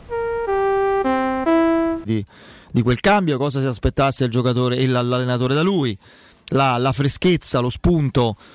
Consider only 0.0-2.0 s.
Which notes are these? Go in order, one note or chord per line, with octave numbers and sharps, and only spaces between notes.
A#4
G4
C4
E4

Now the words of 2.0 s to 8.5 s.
di, di quel cambio, cosa si aspettasse il giocatore e l'allenatore da lui. La, la, freschezza, lo spunto,